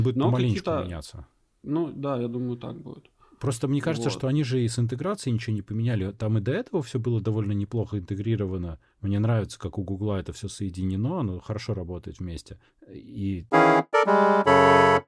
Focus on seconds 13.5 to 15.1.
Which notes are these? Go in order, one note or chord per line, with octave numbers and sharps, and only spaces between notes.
D#3 E3 C#4 E4 G#4 F5
A4 A#4 D5
G3 G#3
F#2 C#3 A4 C#5 B5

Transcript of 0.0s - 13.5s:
будет Но помаленечку меняться. Ну да, я думаю, так будет. Просто мне кажется, вот. что они же и с интеграцией ничего не поменяли. Там и до этого все было довольно неплохо интегрировано. Мне нравится, как у Гугла это все соединено, оно хорошо работает вместе. И